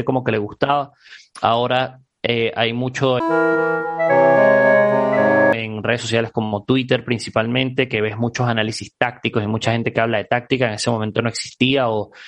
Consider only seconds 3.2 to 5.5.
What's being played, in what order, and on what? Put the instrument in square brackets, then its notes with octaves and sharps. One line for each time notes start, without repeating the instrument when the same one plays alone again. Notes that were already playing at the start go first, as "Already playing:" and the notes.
Already playing: [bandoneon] E4
[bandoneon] E3 [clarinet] A#4
[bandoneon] E3
E3
[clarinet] E5
[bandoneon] C3 [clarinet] C#5
[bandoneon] G#3
G#3
C3
[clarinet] E5
[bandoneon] G#2 [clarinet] C#5